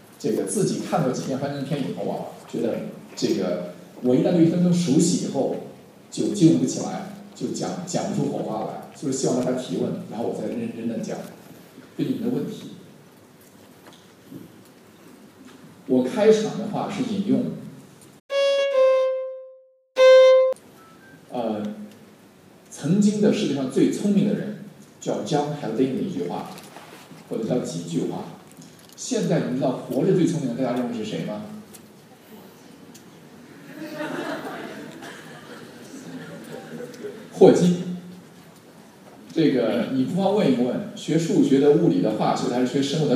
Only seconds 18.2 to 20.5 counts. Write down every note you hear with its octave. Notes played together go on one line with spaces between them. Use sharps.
C#5
C5
C5